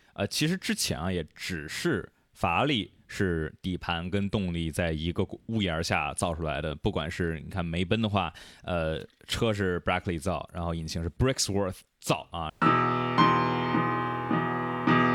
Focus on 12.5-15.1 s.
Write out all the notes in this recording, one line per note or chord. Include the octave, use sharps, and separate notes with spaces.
E2 B2 E6
E2 B2 C6
E2 B2
E2 B2
E2 B2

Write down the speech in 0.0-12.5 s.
呃，其实之前啊也只是法拉利。是底盘跟动力在一个屋檐下造出来的。不管是你看梅奔的话，呃，车是 Brackley 造，然后引擎是 Bricksworth 造啊。